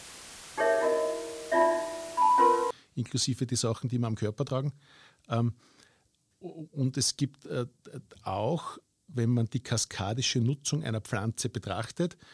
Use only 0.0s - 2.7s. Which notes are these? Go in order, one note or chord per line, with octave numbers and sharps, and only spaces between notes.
D#4 G4 G#4 A#4 C#5 E5
E4 F#4 A#4 D#5
D#4 F4 F#4 D5 E5
A5 B5
C#4 F4 A#4 B4 C6